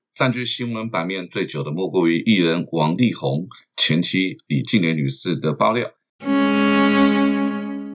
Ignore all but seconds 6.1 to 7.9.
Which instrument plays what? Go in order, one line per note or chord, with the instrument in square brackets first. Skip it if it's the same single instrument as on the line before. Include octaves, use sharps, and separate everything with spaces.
[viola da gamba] G#3 C#4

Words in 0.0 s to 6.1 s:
占据新闻版面最久的，莫过于艺人王力宏前妻李静莲女士的爆料，